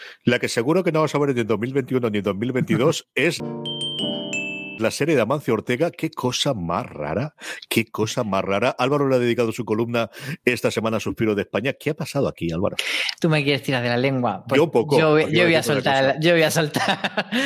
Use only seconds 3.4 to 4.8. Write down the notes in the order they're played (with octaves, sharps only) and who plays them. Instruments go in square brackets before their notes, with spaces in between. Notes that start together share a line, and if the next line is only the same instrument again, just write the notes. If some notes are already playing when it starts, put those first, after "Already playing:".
Already playing: [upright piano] D3 F3 A#3
[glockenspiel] G7
G7
[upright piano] C3 D#3 G3 A#3 D4 [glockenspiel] F#7
[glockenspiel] E7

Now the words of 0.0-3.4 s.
La que seguro que no vamos a ver ni en 2021 ni en 2022 es